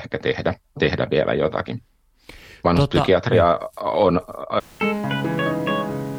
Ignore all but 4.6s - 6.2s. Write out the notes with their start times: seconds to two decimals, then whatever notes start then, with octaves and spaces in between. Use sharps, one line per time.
4.81 G#3 A4
5.04 C#3
5.11 B4
5.24 E3
5.39 C#5
5.46 D#4
5.67 G#3 C#5
5.89 C#3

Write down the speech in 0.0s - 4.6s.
ehkä tehdä, tehdä vielä jotakin. Vanhuspsykiatria tota- on,